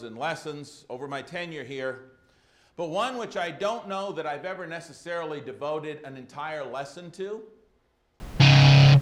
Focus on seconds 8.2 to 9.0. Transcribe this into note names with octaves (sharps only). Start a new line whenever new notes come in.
C#3 D#4